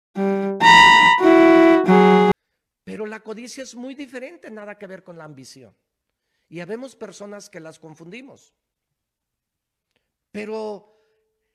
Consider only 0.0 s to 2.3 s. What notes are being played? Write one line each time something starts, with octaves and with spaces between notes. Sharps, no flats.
G3
A#5 B5
E4 F#4
F#3 G#4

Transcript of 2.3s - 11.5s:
Pero la codicia es muy diferente, nada que ver con la ambición. Y habemos personas que las confundimos. Pero